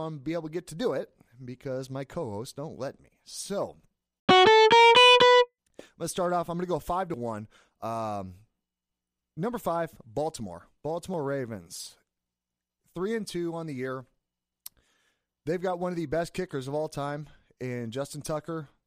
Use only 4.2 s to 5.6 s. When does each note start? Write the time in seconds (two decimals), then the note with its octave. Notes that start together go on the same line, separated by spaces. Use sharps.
4.30 F#4
4.47 A4
4.72 A#4
4.96 B4
5.21 B4